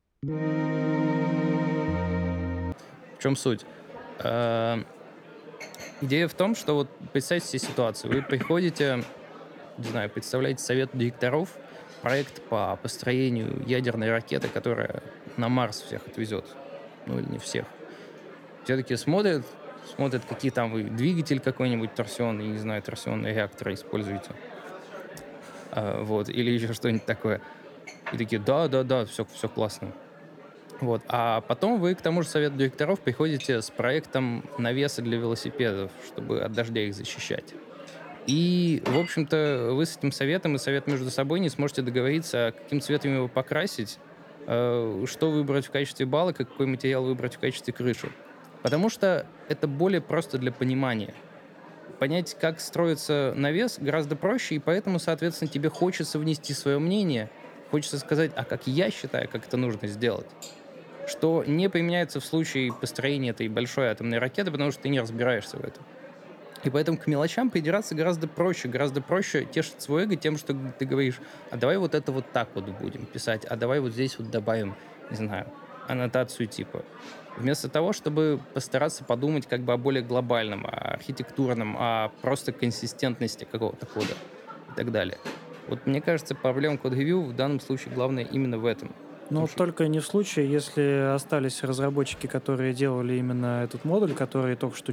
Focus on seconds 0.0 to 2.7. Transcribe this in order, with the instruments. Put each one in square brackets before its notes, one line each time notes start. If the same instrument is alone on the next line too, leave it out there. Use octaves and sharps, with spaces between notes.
[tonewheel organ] C#3
[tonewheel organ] D#3 [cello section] F3 C4 D#4 A#4
[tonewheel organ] F2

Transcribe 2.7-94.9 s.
В чем суть? Э, Идея в том, что вот представьте себе ситуацию. Вы приходите, не знаю, представляете совет директоров, проект по построению ядерной ракеты, которая на Марс всех отвезет. Ну или не всех. Все таки смотрят, смотрят, какие там вы двигатель какой-нибудь торсионный, не знаю, торсионные реакторы используете. А, вот, или еще что-нибудь такое. И такие, да, да, да, все, все классно. Вот. А потом вы к тому же совету директоров приходите с проектом навеса для велосипедов, чтобы от дождя их защищать. И, в общем-то, вы с этим советом и совет между собой не сможете договориться, а каким цветом его покрасить, э, что выбрать в качестве балок, какой материал выбрать в качестве крыши. Потому что это более просто для понимания. Понять, как строится навес, гораздо проще, и поэтому, соответственно, тебе хочется внести свое мнение, хочется сказать, а как я считаю, как это нужно сделать. Что не применяется в случае построения этой большой атомной ракеты, потому что ты не разбираешься в этом. И поэтому к мелочам придираться гораздо проще, гораздо проще тешить свой эго тем, что ты говоришь, а давай вот это вот так вот будем писать, а давай вот здесь вот добавим, не знаю, аннотацию типа. Вместо того, чтобы постараться подумать как бы о более глобальном, о архитектурном, о просто консистентности какого-то кода и так далее. Вот мне кажется, проблема код-ревью в данном случае главное именно в этом. Но Слушай. только не в случае, если остались разработчики, которые делали именно этот модуль, который только что